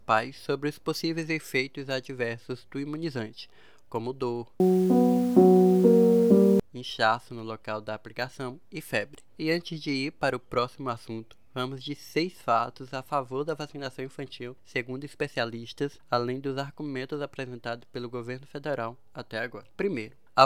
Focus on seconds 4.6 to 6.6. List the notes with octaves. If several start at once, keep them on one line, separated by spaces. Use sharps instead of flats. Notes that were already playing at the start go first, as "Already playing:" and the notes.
Already playing: F#3
B3
F#3
A#3
G3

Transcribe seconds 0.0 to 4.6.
pais sobre os possíveis efeitos adversos do imunizante, como dor,